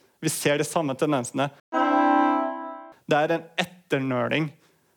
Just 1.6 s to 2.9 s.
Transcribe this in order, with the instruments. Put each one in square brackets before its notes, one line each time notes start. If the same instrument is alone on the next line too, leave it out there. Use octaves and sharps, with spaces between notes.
[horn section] C4 D4 E4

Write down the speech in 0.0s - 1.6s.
vi ser de samme tendensene.